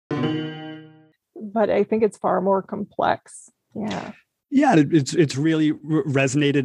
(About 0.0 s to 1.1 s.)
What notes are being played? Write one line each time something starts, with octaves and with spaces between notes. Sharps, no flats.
D3
B2
D#3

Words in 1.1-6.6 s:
but I think it's far more complex. Yeah. Yeah, it's it's really resonated.